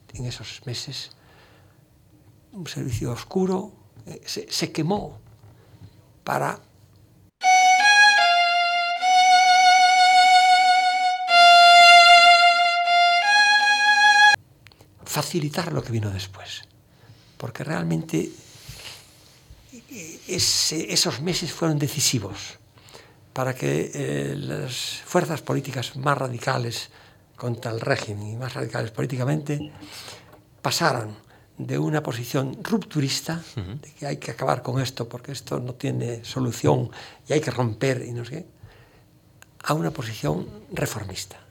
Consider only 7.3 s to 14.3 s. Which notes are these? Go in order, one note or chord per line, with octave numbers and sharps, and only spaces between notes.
F#5
G#5
F5
F#5
F5
F5
G#5
G#5